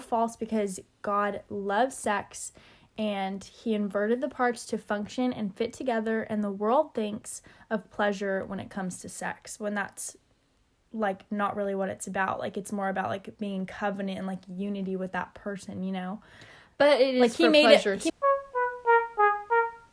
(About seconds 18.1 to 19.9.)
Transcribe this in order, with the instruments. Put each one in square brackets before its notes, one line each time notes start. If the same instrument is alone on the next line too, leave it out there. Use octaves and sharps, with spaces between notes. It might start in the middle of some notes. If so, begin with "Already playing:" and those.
[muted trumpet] C#5
B4
A#4
G#4
A#4